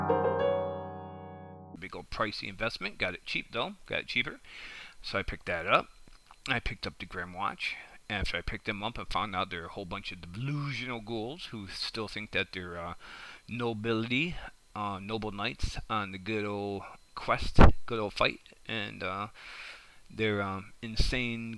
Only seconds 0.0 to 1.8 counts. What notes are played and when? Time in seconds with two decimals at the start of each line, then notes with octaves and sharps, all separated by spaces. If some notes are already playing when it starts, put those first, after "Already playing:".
Already playing: F#2 D#3 G3
0.09 A#4 C5
0.24 A#4 C5
0.39 B4 C#5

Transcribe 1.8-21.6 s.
big old pricey investment. Got it cheap though. Got it cheaper. So I picked that up. I picked up the Grym Watch. after I picked them up I found out there are a whole bunch of delusional ghouls who still think that they're uh, nobility uh, noble knights on the good old quest, good old fight, and uh, they're um, insane